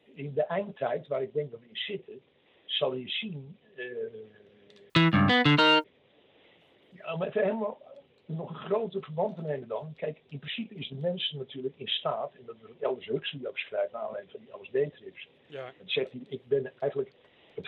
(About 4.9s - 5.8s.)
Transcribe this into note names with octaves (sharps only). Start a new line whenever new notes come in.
E3
C#2 G2
B3
D3
D#4 A#4